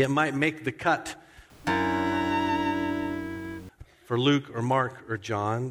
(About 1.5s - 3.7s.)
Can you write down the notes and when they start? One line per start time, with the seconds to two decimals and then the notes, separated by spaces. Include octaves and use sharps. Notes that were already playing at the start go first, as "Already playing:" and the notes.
1.67 F#2 D4 E4 A#5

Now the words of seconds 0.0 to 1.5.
It might make the cut